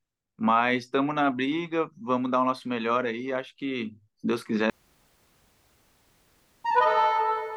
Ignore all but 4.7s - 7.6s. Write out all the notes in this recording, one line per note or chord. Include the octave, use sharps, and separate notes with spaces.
A#5
A5
B4
D#5
A4